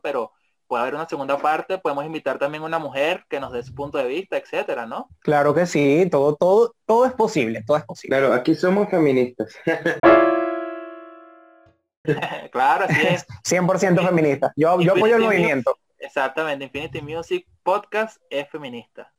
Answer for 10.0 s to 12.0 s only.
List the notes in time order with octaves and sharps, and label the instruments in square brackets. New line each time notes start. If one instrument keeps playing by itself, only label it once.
[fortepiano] E4 F4 C#5 D5 E5 F5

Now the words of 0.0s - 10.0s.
pero puede haber una segunda parte, podemos invitar también a una mujer que nos dé su punto de vista, etcétera, ¿no? Claro que sí, todo, todo, todo es posible, todo es posible. Claro, aquí somos feministas.